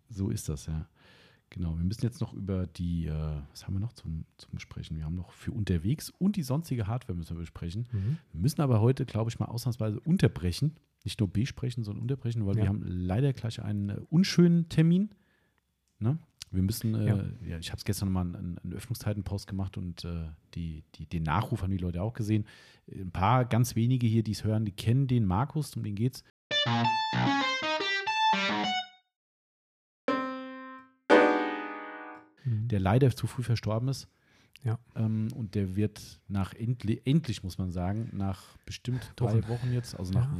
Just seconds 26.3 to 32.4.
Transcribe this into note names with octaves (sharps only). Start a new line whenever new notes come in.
D5
A#2
A5
B1
C#4
C5
D#4
G4
A5
G3
G#2
F#5
C4
G#3 B3 D4 D#4 F#4 G4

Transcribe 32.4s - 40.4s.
mhm. der leider zu früh verstorben ist. Ja. Ähm, und der wird nach endlich, endlich, muss man sagen, nach bestimmt drei Wochen, Wochen jetzt, also nach ja.